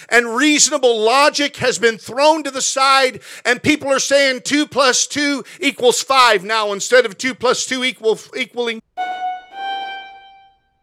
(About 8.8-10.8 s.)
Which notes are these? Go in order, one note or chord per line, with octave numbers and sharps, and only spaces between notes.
F#5
G5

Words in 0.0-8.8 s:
and reasonable logic has been thrown to the side, and people are saying two plus two equals five now instead of two plus two equal equaling